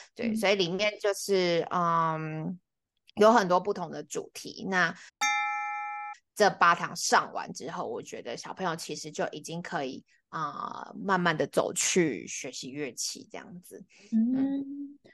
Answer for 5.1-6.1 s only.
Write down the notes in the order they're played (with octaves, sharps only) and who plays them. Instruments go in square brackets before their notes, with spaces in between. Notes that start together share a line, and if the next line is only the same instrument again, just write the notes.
[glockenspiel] G#5 E6 A6 C7 D7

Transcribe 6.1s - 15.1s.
这八堂上完之后，我觉得小朋友其实就已经可以啊，慢慢的走去学习乐器这样子。嗯，